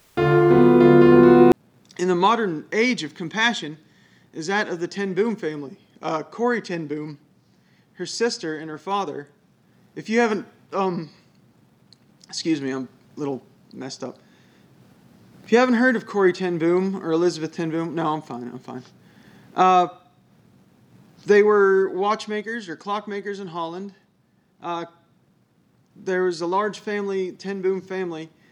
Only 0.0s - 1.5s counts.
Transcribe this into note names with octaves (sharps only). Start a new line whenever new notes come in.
D3 F4
F#3 B3
D3 F4
F4
F#3 B3
F#4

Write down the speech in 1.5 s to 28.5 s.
the modern age of compassion is that of the Ten Boom family. Uh, Corrie Ten Boom, her sister, and her father if you haven't, um, excuse me, I'm a little messed up. If you haven't heard of Corrie Ten Boom or Elizabeth Ten Boom, no, I'm fine, I'm fine. Uh, they were watchmakers or clockmakers in Holland. Uh, there was a large family, Ten Boom family,